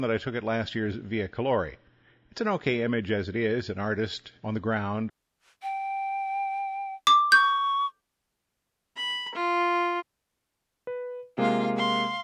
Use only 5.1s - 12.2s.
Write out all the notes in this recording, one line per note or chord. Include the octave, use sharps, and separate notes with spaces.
G5
D6
C#6 G6
B5
F4
B4
C3 G#3 A#3 F4 F5
F5 C6